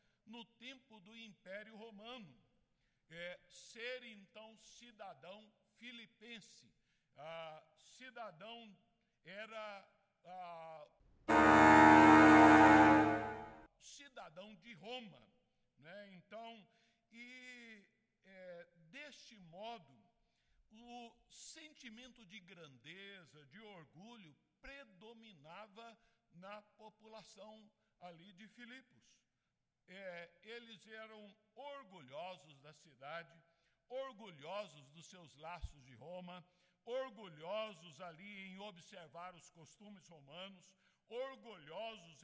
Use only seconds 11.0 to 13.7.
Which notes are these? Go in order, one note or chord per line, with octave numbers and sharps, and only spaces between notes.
D#2 A2 D#4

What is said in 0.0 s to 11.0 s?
no tempo do Império Romano, é, ser então cidadão filipense. Ah, cidadão era ah,